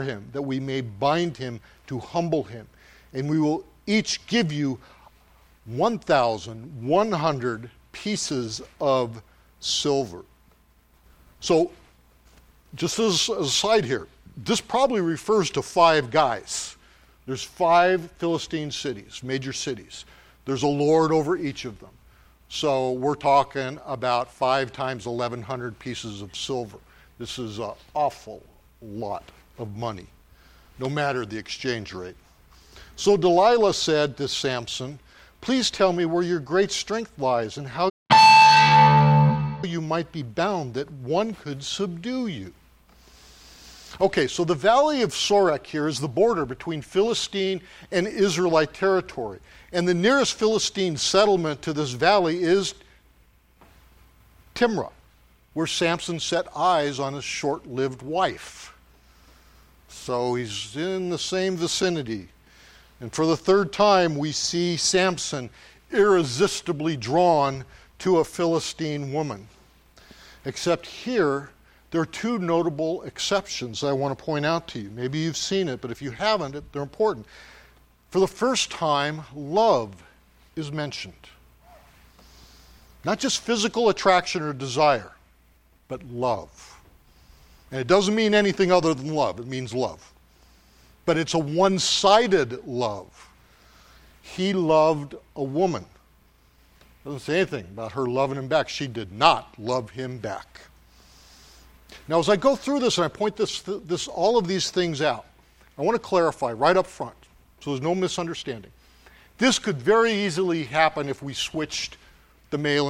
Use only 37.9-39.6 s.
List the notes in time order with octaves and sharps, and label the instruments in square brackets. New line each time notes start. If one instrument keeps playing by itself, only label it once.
[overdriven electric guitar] D2 A5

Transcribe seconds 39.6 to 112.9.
you might be bound that one could subdue you. Okay, so the valley of Sorek here is the border between Philistine and Israelite territory. And the nearest Philistine settlement to this valley is Timnah, where Samson set eyes on his short lived wife. So he's in the same vicinity. And for the third time, we see Samson irresistibly drawn to a Philistine woman. Except here, there are two notable exceptions I want to point out to you. Maybe you've seen it, but if you haven't, they're important. For the first time, love is mentioned. Not just physical attraction or desire, but love. And it doesn't mean anything other than love, it means love. But it's a one sided love. He loved a woman. Doesn't say anything about her loving him back. She did not love him back. Now, as I go through this and I point this, this, all of these things out, I want to clarify right up front so there's no misunderstanding. This could very easily happen if we switched the male